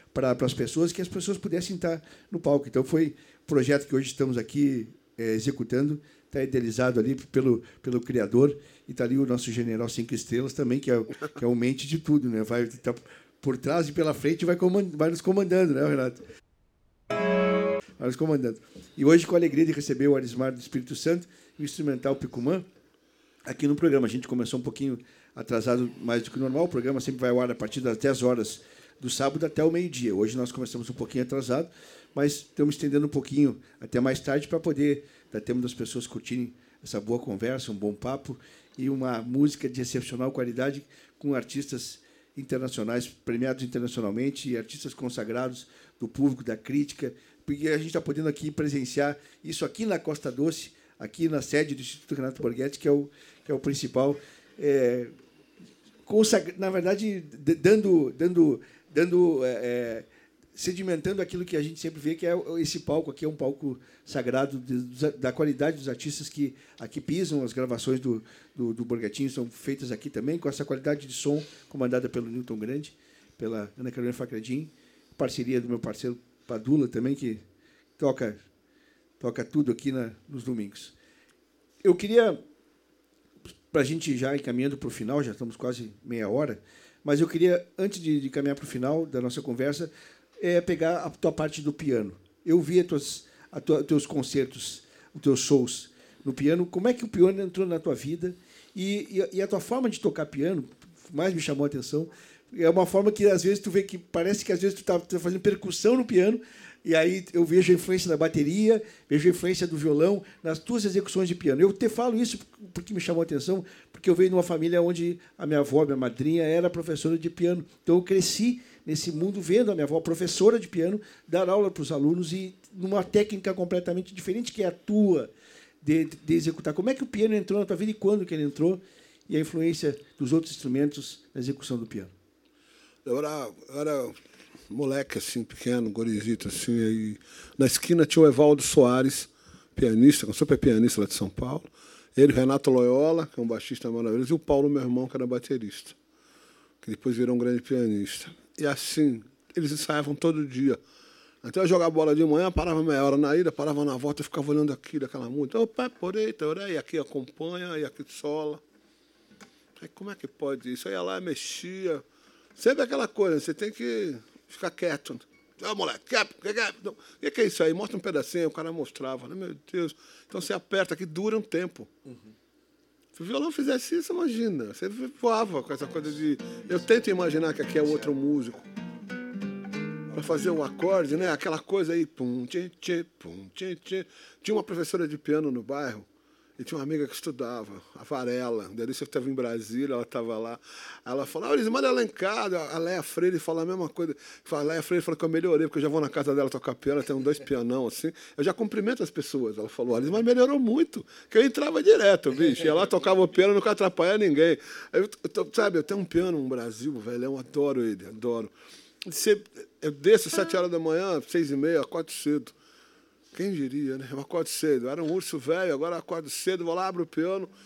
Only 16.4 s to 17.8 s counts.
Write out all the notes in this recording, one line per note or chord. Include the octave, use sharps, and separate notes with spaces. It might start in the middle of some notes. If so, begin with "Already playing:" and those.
F#3 G#3 E4 C#5